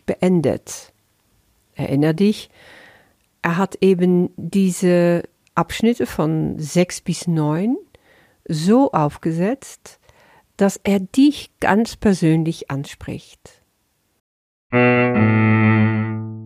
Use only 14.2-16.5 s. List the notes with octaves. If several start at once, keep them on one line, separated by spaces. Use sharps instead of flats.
B2
A2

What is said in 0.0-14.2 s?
beendet. Erinner dich, er hat eben diese Abschnitte von sechs bis neun so aufgesetzt, dass er dich ganz persönlich anspricht.